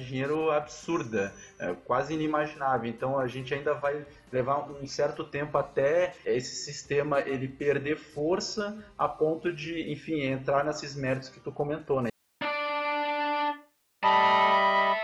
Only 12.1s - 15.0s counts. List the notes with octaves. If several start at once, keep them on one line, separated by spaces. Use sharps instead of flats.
D4 D5
G3 D#5 E5 A5 B5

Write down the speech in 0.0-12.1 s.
dinheiro absurda, é, quase inimaginável. Então a gente ainda vai levar um certo tempo até esse sistema ele perder força a ponto de, enfim, entrar nesses méritos que tu comentou, né?